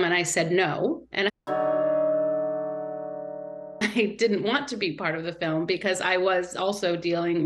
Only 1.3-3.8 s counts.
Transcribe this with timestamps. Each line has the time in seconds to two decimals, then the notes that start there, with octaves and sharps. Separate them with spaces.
1.47 D3 F#3 D#4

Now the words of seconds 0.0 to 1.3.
and I said no. And